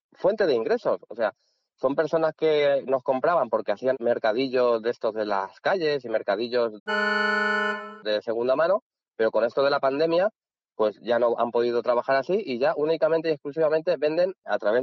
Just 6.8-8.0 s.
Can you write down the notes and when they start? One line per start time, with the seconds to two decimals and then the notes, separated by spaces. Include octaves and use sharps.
6.88 G#3 A4 F#6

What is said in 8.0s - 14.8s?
de segunda mano, pero con esto de la pandemia, pues ya no han podido trabajar así y ya únicamente y exclusivamente venden a través